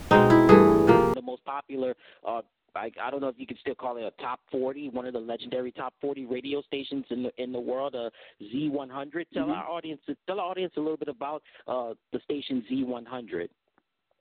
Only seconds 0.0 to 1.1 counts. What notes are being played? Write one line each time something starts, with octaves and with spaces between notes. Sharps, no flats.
B2 G#3 C4 D#4
E4
G2 E3 A3 G#4
C3 F3 A#3